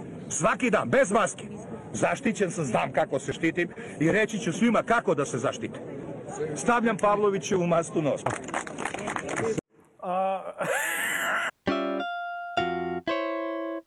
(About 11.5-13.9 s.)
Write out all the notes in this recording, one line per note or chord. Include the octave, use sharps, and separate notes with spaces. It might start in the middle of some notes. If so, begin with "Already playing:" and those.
G3 C#4 F4 D5 E5
F5
F2 F#3 F4 F#4 F5
E4 C5 C#5